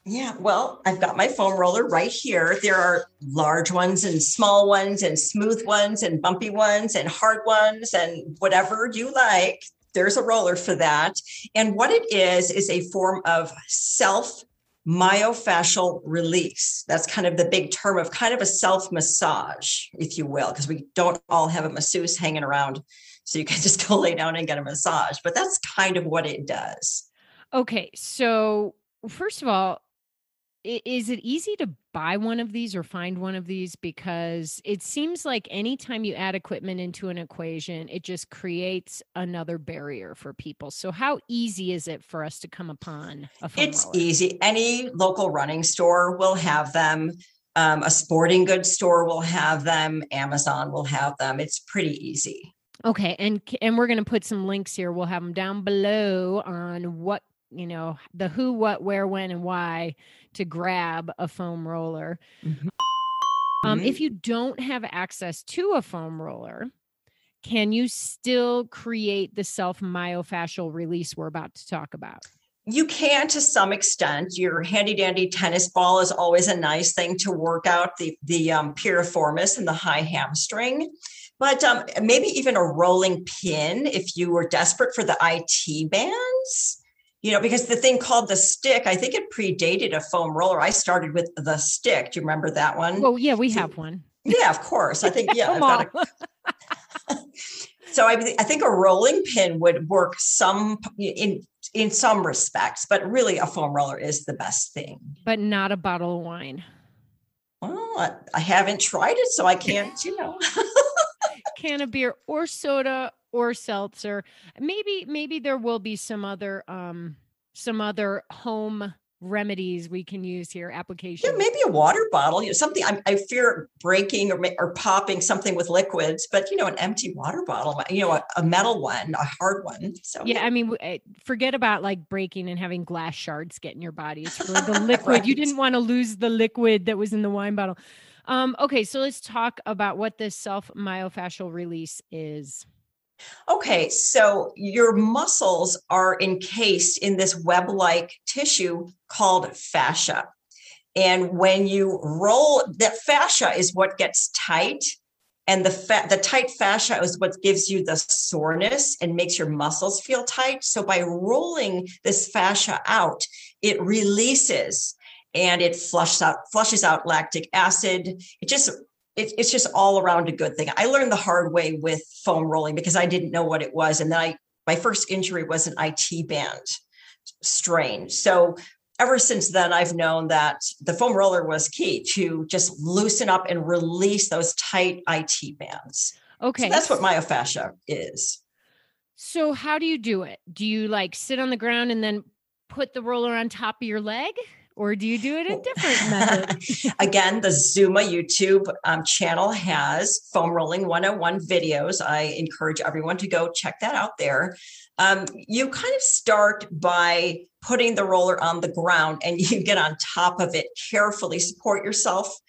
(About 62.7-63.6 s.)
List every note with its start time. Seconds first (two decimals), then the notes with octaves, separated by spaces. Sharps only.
62.80 C6
63.22 C#6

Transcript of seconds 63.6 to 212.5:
um, if you don't have access to a foam roller can you still create the self myofascial release we're about to talk about? You can to some extent. Your handy dandy tennis ball is always a nice thing to work out the the um, piriformis and the high hamstring. But um, maybe even a rolling pin if you were desperate for the IT bands you know, because the thing called the stick, I think it predated a foam roller. I started with the stick. Do you remember that one? Oh, yeah, we so, have one. Yeah, of course. I think, yeah, I've got a, so I, I think a rolling pin would work some in in some respects, but really a foam roller is the best thing. But not a bottle of wine. Well, I, I haven't tried it, so I can't, you know. Can of beer or soda or seltzer. Maybe maybe there will be some other um some other home remedies we can use here application yeah maybe a water bottle you know something i, I fear breaking or, or popping something with liquids but you know an empty water bottle you know a, a metal one a hard one so yeah, yeah. i mean eh, forget about like breaking and having glass shards get in your body it's really the liquid right. you didn't want to lose the liquid that was in the wine bottle um okay so let's talk about what this self myofascial release is Okay, so your muscles are encased in this web like tissue called fascia. And when you roll, that fascia is what gets tight. And the fa- the tight fascia is what gives you the soreness and makes your muscles feel tight. So by rolling this fascia out, it releases and it flushes out flushes out lactic acid. It just it, it's just all around a good thing. I learned the hard way with foam rolling because I didn't know what it was. And then I, my first injury was an IT band strain. So ever since then, I've known that the foam roller was key to just loosen up and release those tight IT bands. Okay. So that's what myofascia is. So how do you do it? Do you like sit on the ground and then put the roller on top of your leg? Or do you do it a different method? Again, the Zuma YouTube um, channel has foam rolling 101 videos. I encourage everyone to go check that out there. Um, you kind of start by putting the roller on the ground and you get on top of it, carefully support yourself